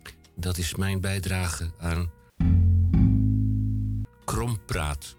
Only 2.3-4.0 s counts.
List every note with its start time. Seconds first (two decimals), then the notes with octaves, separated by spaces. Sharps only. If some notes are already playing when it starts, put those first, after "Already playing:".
2.40 F1
2.93 G#1